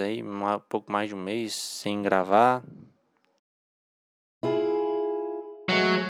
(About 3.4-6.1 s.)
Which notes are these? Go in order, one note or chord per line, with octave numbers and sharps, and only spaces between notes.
E4 F4 G#4
E3 F#3 G#3 A3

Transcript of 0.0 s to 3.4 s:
aí, um pouco mais de um mês sem gravar,